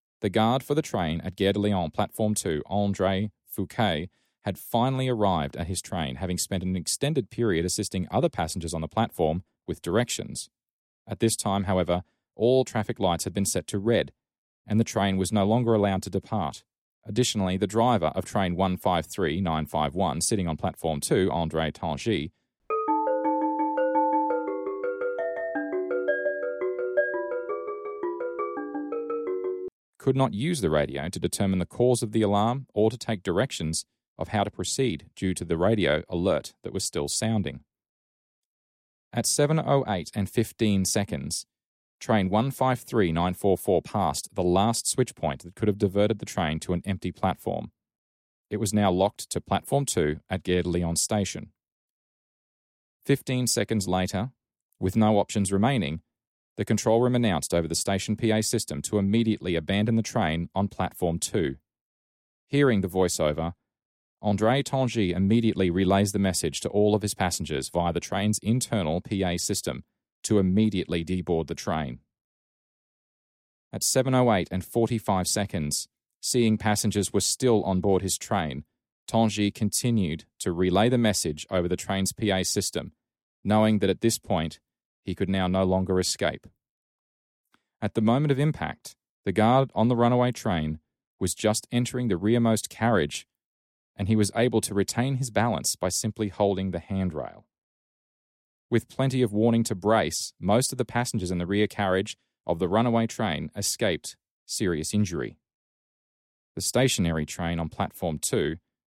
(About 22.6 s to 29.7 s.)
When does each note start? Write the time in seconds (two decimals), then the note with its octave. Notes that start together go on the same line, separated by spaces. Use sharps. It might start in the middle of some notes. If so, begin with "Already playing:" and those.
22.70 A4
22.88 D#4
23.07 C5
23.24 D#4
23.42 D#4
23.59 D#4
23.77 C5
23.95 D#4
24.13 D#4
24.30 B4
24.48 G4
24.66 G4
24.83 B4
25.01 B4
25.19 E5
25.36 E5
25.55 D4
25.73 F#4
25.91 B4
26.08 D5
26.25 D5
26.43 B4
26.61 F#4
26.79 B4
26.97 D5
27.14 F4
27.31 B4
27.49 G#4
27.67 G#4
27.85 G#4
28.03 F4
28.20 B4
28.39 G#4
28.57 D4
28.75 D4
28.92 A#4
29.10 A#4
29.27 F#4
29.44 F#4